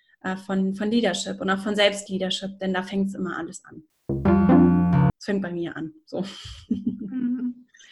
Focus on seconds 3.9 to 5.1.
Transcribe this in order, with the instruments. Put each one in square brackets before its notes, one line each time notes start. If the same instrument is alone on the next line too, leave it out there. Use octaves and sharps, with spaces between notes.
[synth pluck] C#2
[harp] F2 [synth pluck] G3 F4
[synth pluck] C4 D4 F4
[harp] C#2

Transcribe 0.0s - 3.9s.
äh, von, von Leadership und auch von Selbstleadership, denn da fängt es immer alles an.